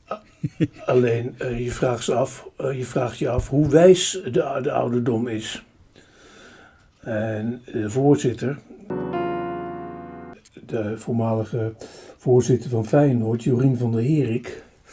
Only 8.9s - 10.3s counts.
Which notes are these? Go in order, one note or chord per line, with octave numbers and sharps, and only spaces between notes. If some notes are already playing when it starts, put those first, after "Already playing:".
Already playing: E2 C#3 F#3 B3 D4 F#4
F4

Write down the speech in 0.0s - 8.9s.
Alleen uh, je, vraagt je, af, uh, je vraagt je af hoe wijs de, de ouderdom is. En de voorzitter,